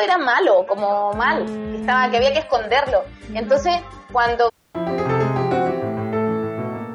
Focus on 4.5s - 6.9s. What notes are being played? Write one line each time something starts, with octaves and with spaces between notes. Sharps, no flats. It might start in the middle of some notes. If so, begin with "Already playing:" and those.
F3 E4
C4 G4
G#4
C3 A4
G#3 G#4
F3 G4
C4 F#4
E3 G4
A2
A2
A3 A4
E3
A2
B2
A#3